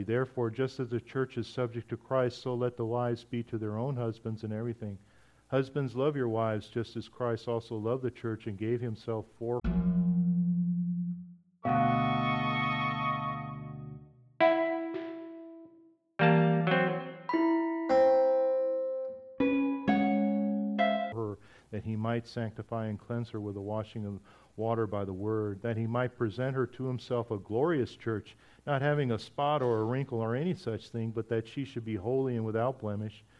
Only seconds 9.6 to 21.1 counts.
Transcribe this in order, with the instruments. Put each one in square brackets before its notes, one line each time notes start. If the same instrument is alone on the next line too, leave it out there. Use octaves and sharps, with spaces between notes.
[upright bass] F#2 F3
[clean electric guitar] D2 G#2 B2 [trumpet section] A4 D#5 C#6 [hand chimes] F5 F#5
[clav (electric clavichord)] E4 [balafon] E5 F#5 B5
[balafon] F#4
[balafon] E3 [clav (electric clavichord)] G3 A#3 A5
[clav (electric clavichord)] F#3 C4
[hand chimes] E4 B5
[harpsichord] C4
[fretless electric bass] C#4 [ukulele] B4
[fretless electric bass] G#3 C#4 [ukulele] C#5 F#5
[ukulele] C5 E5 F5